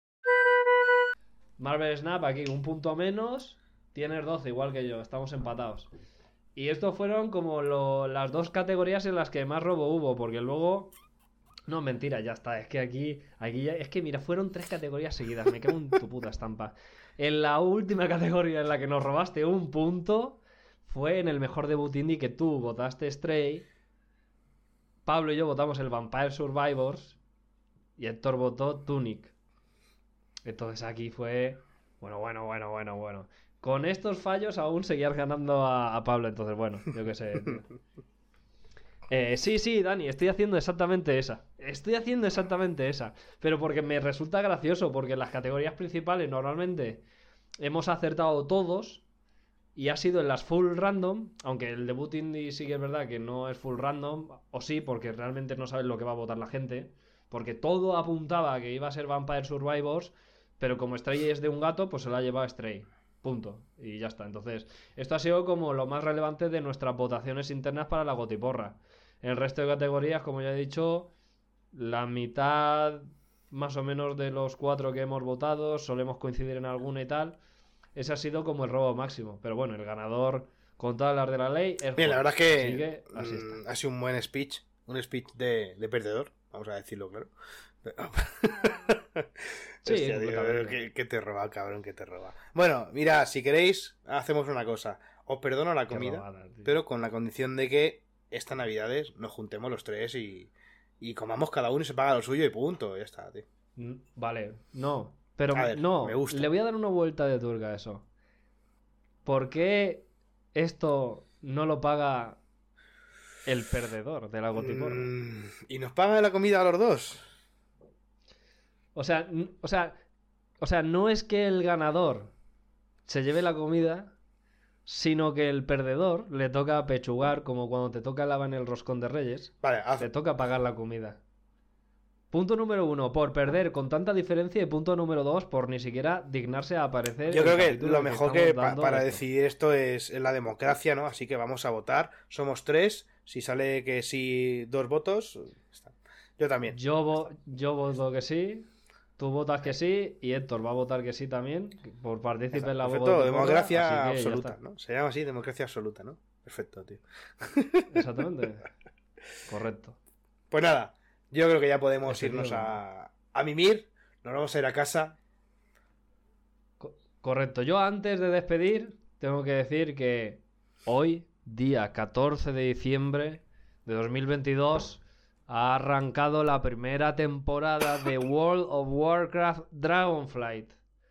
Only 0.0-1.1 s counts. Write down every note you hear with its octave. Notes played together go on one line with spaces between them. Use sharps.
B4 G6
B4
B4
F#6
B4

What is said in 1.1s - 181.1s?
Marvel Snap, aquí un punto menos. Tienes 12, igual que yo. Estamos empatados. Y estos fueron como las dos categorías en las que más robo hubo. Porque luego no, mentira, ya está. Es que aquí, aquí es que mira, fueron tres categorías seguidas. Me cago en tu puta estampa. En la última categoría en la que nos robaste un punto fue en el mejor debut indie que tú votaste Stray. Pablo y yo votamos el Vampire Survivors y Héctor votó Tunic. Entonces aquí fue, bueno, bueno, bueno, bueno, bueno. Con estos fallos aún seguías ganando a, a Pablo. Entonces, bueno, yo qué sé. Eh, sí, sí, Dani, estoy haciendo exactamente esa. Estoy haciendo exactamente esa. Pero porque me resulta gracioso, porque en las categorías principales normalmente hemos acertado todos y ha sido en las full random, aunque el debut indie sí que es verdad que no es full random, o sí, porque realmente no sabes lo que va a votar la gente, porque todo apuntaba a que iba a ser Vampire Survivors, pero como Stray es de un gato, pues se la ha llevado Stray. Punto. Y ya está. Entonces, esto ha sido como lo más relevante de nuestras votaciones internas para la gotiporra. En el resto de categorías, como ya he dicho, la mitad más o menos de los cuatro que hemos votado, solemos coincidir en alguna y tal. Ese ha sido como el robo máximo. Pero bueno, el ganador, con todas las de la ley, es Bien, la verdad es que que así mm, está. ha sido un buen speech. Un speech de, de perdedor, vamos a decirlo claro. Sí, Hostia, tío, completamente. que, que te roba, cabrón, que te roba. Bueno, mira, si queréis, hacemos una cosa. Os perdono la comida, robada, pero con la condición de que estas navidades nos juntemos los tres y, y comamos cada uno y se paga lo suyo y punto. Ya está, tío. Mm, Vale, no. Pero ver, no, me gusta. le voy a dar una vuelta de turca a eso. ¿Por qué esto no lo paga el perdedor de la gotiporra? Mm, ¿Y nos paga la comida a los dos? O sea, o sea, o sea, no es que el ganador se lleve la comida, sino que el perdedor le toca pechugar como cuando te toca lava en el roscón de Reyes, Vale, haz, te toca pagar la comida. Punto número uno, por perder con tanta diferencia. Y punto número dos, por ni siquiera dignarse a aparecer. Yo creo que lo mejor que pa- para esto. decidir esto es la democracia, ¿no? Así que vamos a votar. Somos tres. Si sale que sí, dos votos. está. Yo también. Yo, vo- yo voto que sí. Tú votas que sí. Y Héctor va a votar que sí también. Por partícipe en la Perfecto, votación, democracia absoluta. ¿no? Se llama así, democracia absoluta, ¿no? Perfecto, tío. Exactamente. Correcto. Pues nada, yo creo que ya podemos irnos Efectivamente. a, a mimir. Nos vamos a ir a casa. Co- correcto. Yo antes de despedir, tengo que decir que hoy, día 14 de diciembre de 2022, ha arrancado la primera temporada de World of Warcraft Dragonflight.